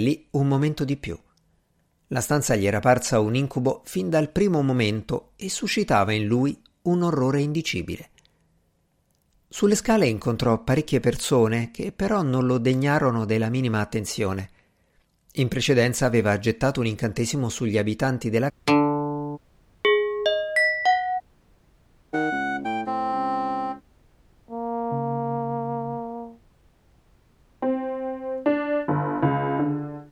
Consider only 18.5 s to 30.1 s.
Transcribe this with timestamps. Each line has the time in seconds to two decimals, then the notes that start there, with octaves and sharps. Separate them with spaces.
18.68 D3
19.85 G#4
20.26 D#5
20.56 B6
20.85 F#5
22.13 D#3 F#5
22.31 C#2
22.65 A2 G5
22.86 A2 C4
23.13 C#2
24.51 A#3
24.91 C#3
27.62 C4
28.46 D4
28.88 G1
29.23 C#2
29.59 D3